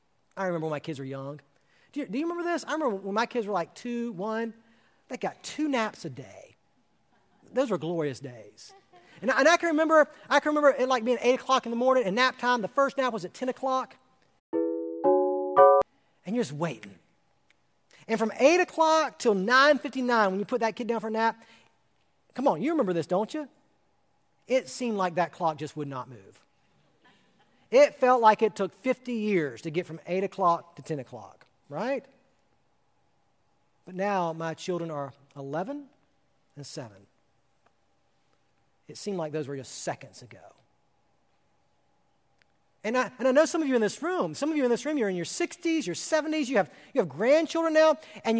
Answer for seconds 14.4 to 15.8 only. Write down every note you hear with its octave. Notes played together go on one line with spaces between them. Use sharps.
E4 G#4 B4
D4 F#4 C#5 G#5
G#4 C#5 F#5 B5 D6